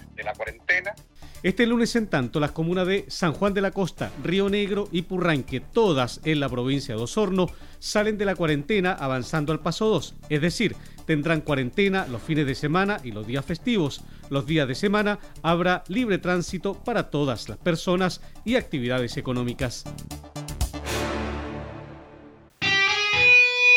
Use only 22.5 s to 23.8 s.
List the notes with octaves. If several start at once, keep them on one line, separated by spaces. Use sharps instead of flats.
G4
G#4
B4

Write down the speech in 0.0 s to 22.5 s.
de la cuarentena este lunes, en tanto, las comunas de San Juan de la Costa, Río Negro y Purranque, todas en la provincia de Osorno, salen de la cuarentena avanzando al paso 2, es decir, tendrán cuarentena los fines de semana y los días festivos. Los días de semana habrá libre tránsito para todas las personas y actividades económicas.